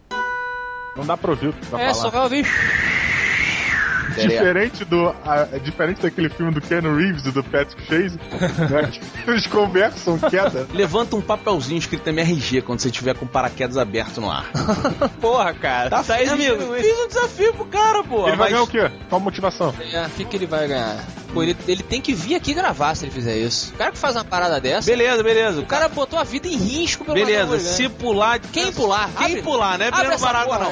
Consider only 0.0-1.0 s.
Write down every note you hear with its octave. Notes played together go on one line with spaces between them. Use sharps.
B4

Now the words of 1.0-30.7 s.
Não dá pra ouvir o que tu vai É, falar. só vai ouvir. Diferente do. a- é diferente daquele filme do Ken Reeves e do Patrick Chase, né? que Eles conversam queda. Levanta um papelzinho escrito MRG quando você tiver com o paraquedas aberto no ar. Porra, cara. Tá, tá amigo? Fiz um desafio pro cara, pô. Ele vai mas- ganhar o quê? Qual a motivação? É, o que, que ele vai ganhar? Pô, ele, ele tem que vir aqui gravar se ele fizer isso. O cara que faz uma parada dessa. Beleza, beleza. O cara botou a vida em risco pelo Beleza, se pular. Quem pular? Quem Abre- pular, né? abre essa Barata porra, não.